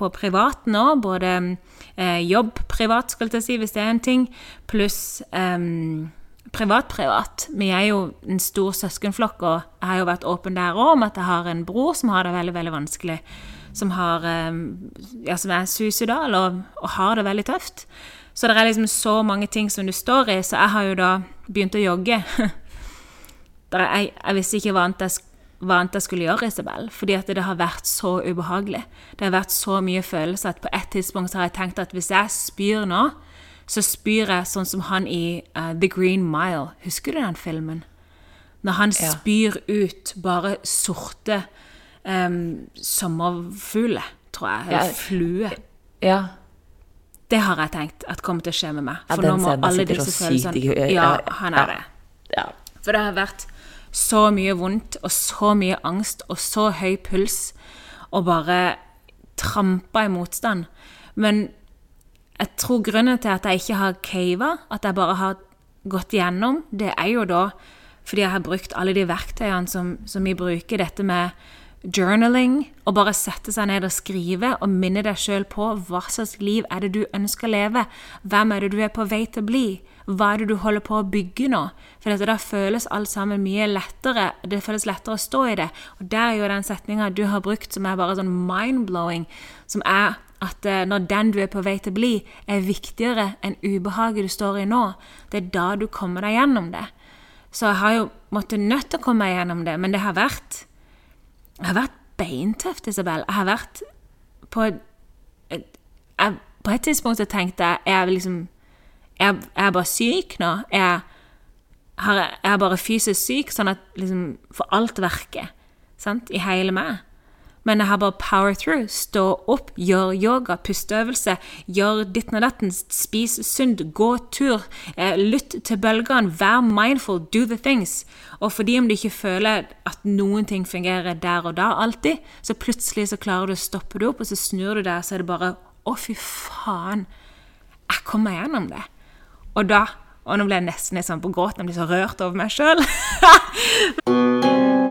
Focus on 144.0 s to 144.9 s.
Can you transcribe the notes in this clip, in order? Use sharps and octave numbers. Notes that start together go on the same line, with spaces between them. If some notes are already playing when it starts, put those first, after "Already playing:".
B2
G3 C4 G#5